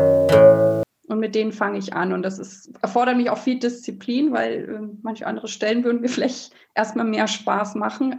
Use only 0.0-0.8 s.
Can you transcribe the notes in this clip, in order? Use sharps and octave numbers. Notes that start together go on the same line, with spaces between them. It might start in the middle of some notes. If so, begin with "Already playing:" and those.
Already playing: F#2 D#3
A2 E3